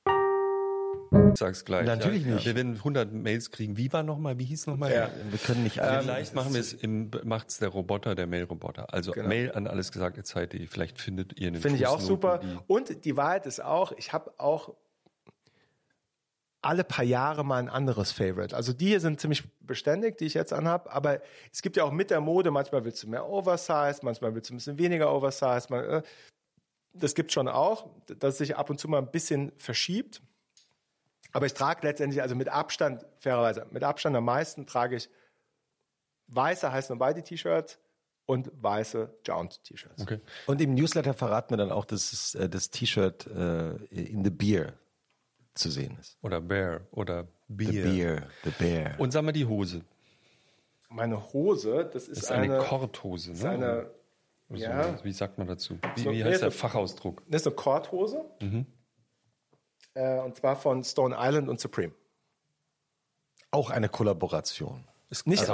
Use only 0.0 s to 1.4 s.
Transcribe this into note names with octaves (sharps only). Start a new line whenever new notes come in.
G4 A#5
G1 C2 G3 G#3